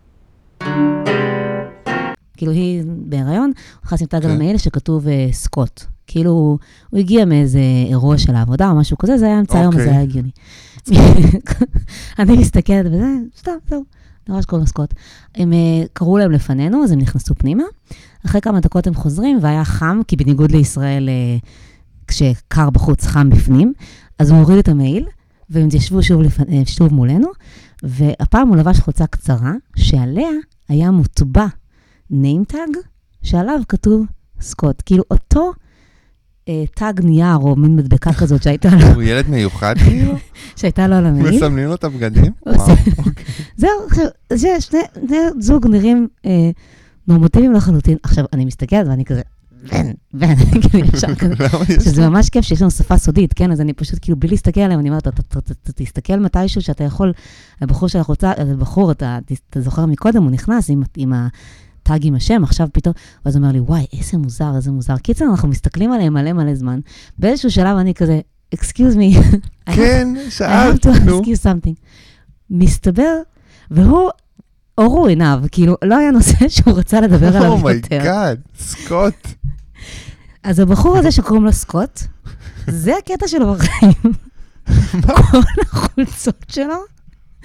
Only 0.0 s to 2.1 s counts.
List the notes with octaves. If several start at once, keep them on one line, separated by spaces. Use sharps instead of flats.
D3 F#3
C3 F3 G3 G#3 B3
B2 D#3 F3 A#3 C4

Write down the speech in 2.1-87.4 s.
כאילו היא בהיריון, נכנס עם תג על כן. שכתוב אה, סקוט. כאילו, הוא הגיע מאיזה אירוע של העבודה או משהו כזה, זה היה אמצע היום, זה אוקיי. היה הגיוני. אני מסתכלת וזה, סתם, זהו, נראה שקוראים לו סקוט. הם אה, קראו להם לפנינו, אז הם נכנסו פנימה. אחרי כמה דקות הם חוזרים, והיה חם, כי בניגוד לישראל, אה, כשקר בחוץ, חם בפנים, אז הוא הוריד את המעיל, והם התיישבו שוב, לפ... שוב מולנו, והפעם הוא לבש חולצה קצרה, שעליה היה מוטבע name tag, שעליו כתוב סקוט. כאילו, אותו אה, תג נייר, או מין מדבקה כזאת שהייתה לו, הוא ילד מיוחד כאילו? שהייתה לו על המעיל. מסמנים לו את הבגדים? וואו, אוקיי. זהו, זה שני, שני זוג נראים אה, נורמטיביים לחלוטין. עכשיו, אני מסתכלת ואני כזה, בן, בן, כאילו ישר כזה. שזה ממש כיף שיש לנו שפה סודית, כן? אז אני פשוט כאילו, בלי להסתכל עליהם, אני אומרת, "אתה- תסתכל מתישהו שאתה יכול, הבחור שאנחנו רוצה, הבחור, אתה זוכר מקודם, הוא נכנס עם- עם ה tag עם השם, עכשיו פתאום, ואז הוא אומר לי, וואי, איזה מוזר, איזה מוזר. קיצר, אנחנו מסתכלים עליהם מלא מלא זמן. באיזשהו שלב אני כזה, I have כן, I have שאלת, to נו. ask you something. מסתבר, והוא, אורו עיניו, כאילו, לא היה נושא שהוא רצה לדבר עליו יותר. oh my god, סקוט. אז הבחור הזה שקוראים לו סקוט, זה הקטע שלו בחיים. כל החולצות שלו